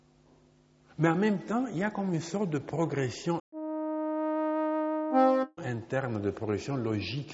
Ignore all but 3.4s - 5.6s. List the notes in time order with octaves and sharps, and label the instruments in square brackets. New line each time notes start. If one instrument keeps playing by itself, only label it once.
[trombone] D#4
[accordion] C4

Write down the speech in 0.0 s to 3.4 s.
Mais en même temps, il y a comme une sorte de progression